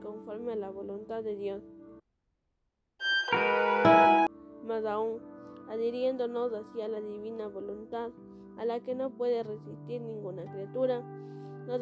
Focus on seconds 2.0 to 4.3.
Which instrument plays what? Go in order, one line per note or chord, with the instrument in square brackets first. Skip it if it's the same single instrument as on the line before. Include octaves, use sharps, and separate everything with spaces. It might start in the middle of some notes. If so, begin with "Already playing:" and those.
[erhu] G6
[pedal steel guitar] G#3 F#4 A#4 [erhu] B4
[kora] E4 [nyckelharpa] G#5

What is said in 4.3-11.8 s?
Más aún, adhiriéndonos hacia la divina voluntad, a la que no puede resistir ninguna criatura, nos